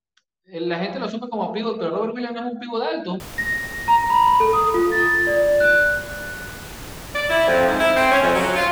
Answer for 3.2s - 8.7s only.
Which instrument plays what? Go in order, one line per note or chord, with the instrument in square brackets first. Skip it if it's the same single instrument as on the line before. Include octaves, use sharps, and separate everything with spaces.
[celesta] A#6
A#5
B5
A4
D#6
F4
A6
D5
F#6
[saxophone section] D5
E4
F2
G#2
E4
C4
C#4
F2
F#3
F4